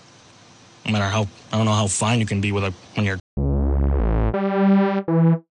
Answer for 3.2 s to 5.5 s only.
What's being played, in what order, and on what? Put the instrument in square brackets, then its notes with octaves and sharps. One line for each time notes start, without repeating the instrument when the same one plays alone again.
[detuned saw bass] C#2
A1
G3
E3